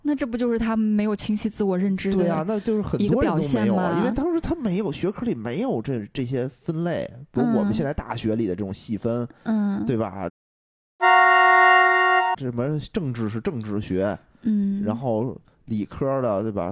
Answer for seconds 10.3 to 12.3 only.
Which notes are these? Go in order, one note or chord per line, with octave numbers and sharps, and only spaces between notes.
F#4 F5 A#5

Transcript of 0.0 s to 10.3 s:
那这不就是他没有清晰自我认知的？对呀、那就是很多人都表现没有啊，嘛因为当时他没有学科里没有这这些分类，比如我们嗯现在大学里的这种细分，嗯，对吧？